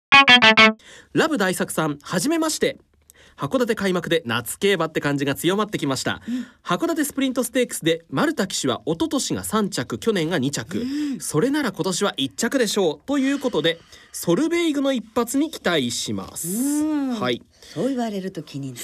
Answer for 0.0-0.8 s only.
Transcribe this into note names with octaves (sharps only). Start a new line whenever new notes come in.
C#4
B3
A3
A3